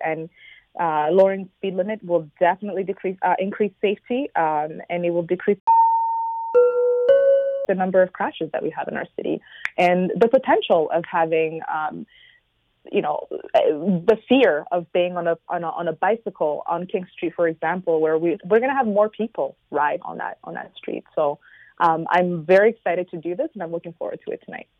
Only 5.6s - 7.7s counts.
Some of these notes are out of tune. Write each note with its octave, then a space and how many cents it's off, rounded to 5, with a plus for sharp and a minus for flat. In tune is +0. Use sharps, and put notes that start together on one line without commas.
A#5 -40
B4 -15
C#5 -15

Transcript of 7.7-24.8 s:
the number of crashes that we have in our city, and the potential of having. Um, you know, the fear of being on a, on a on a bicycle on King Street, for example, where we we're going to have more people ride on that on that street. So um, I'm very excited to do this, and I'm looking forward to it tonight.